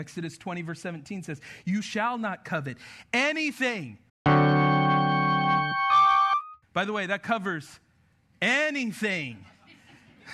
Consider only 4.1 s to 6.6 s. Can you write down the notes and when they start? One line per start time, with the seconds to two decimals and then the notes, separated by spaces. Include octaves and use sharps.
4.26 D3 F#3 C4 F#5 G5 C#6
5.90 D6 D#6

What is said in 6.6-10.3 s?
By the way, that covers anything